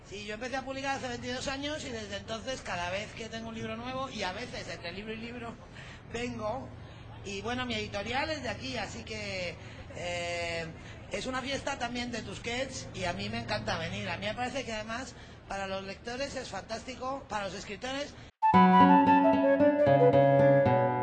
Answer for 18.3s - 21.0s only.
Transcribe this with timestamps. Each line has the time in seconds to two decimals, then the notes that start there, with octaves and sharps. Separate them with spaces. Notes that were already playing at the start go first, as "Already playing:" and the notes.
18.42 A5
18.53 F#3 B5
18.72 B5
18.80 C#4
18.89 A5
19.06 C#4 A5
19.24 E5
19.33 C#4
19.42 C#5
19.60 D4 D5
19.79 D5
19.86 C#3 C#5
20.00 B4
20.13 C#3 C#5
20.39 D4
20.66 B2